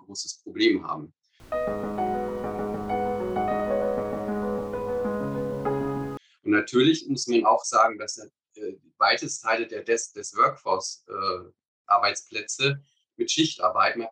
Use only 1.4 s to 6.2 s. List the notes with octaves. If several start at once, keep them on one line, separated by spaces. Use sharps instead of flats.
B3 D#5
G#2
G#2
F#3 F#5
B3
B3
G#2
G#2
G#2
B3 F#5
B3
F#3
G#2 F#5
D#5
G#2
D#5
B3 C#5
B3 C#5
G#2
G#2
G#3
B3
G#2
B3 B4
B3
G#3
C#3
B3
C#3
C#3 G#4
C#3
C#3